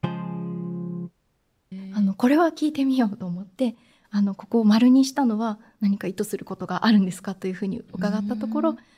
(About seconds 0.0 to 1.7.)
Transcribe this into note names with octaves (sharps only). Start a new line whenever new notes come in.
C#3 F3 G#3 F4 G#4 C5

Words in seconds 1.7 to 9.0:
あの、これは聞いてみようと思って、あの、ここを丸にしたのは何か意図することがあるんですかというふうに伺ったところ、